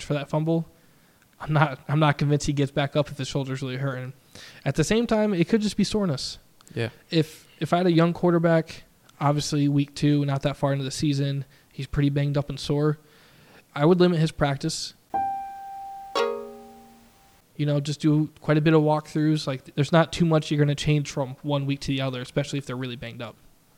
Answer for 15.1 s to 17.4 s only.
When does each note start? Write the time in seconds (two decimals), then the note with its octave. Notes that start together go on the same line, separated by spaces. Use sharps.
15.14 G5
16.15 A#3 G#4 C#5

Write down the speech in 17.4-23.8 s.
You know, just do quite a bit of walkthroughs. Like, there's not too much you're going to change from one week to the other, especially if they're really banged up.